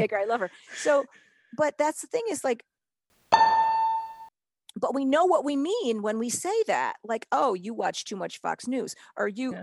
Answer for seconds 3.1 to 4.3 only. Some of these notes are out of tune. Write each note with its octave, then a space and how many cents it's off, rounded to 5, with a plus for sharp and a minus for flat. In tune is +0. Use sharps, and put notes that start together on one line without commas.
A5 +30